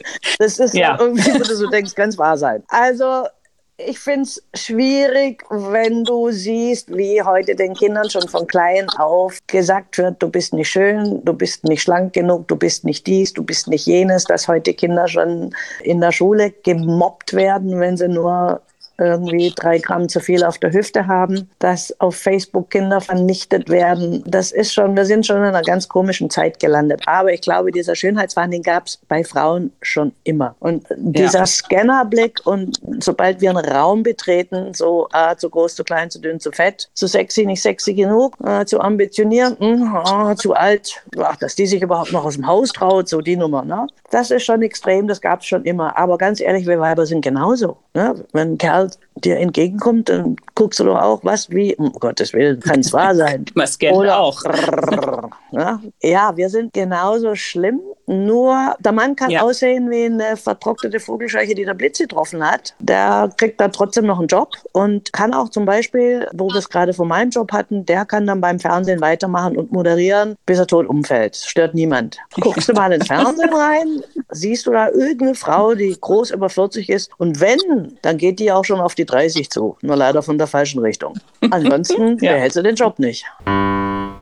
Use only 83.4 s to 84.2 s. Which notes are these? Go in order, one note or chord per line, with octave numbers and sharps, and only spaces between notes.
G2